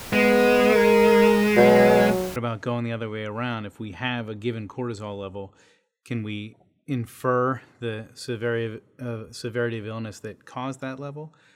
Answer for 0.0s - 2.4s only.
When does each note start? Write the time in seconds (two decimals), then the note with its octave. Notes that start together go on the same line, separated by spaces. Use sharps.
0.13 G#3 B3
0.75 A#4
1.56 B2 F#3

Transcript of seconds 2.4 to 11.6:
about going the other way around? If we have a given cortisol level, can we infer the severity of, uh, severity of illness that caused that level?